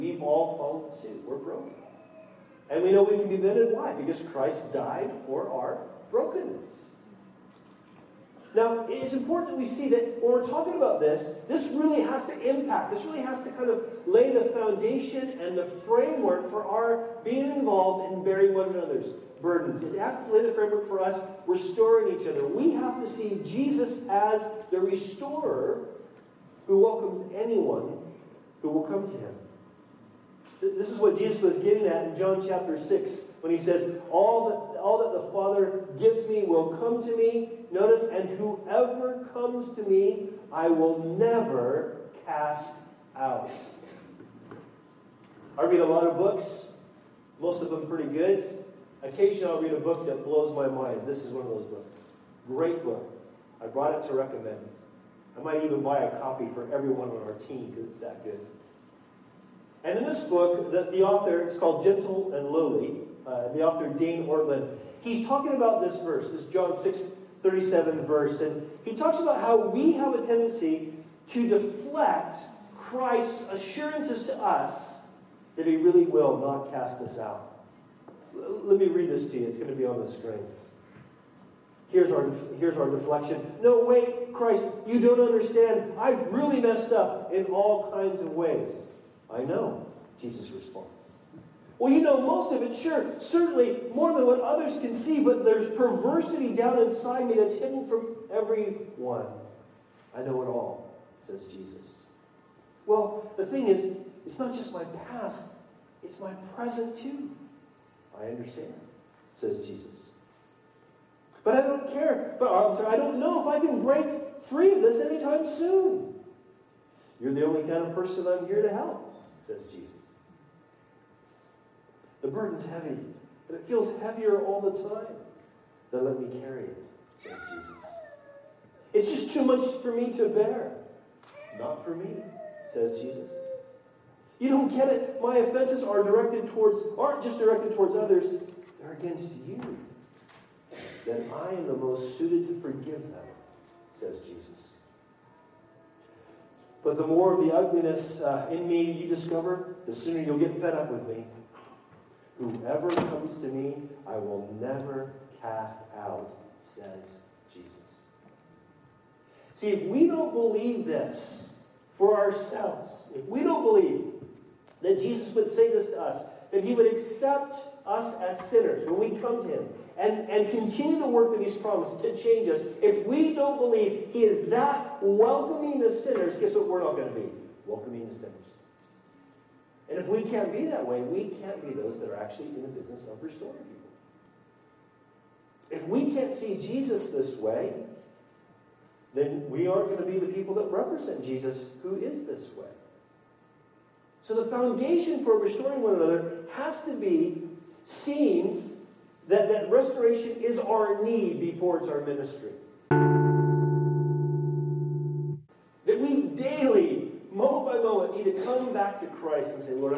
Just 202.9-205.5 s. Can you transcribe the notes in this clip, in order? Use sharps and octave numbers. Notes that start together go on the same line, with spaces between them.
D3 F4 F#4 A5 F#6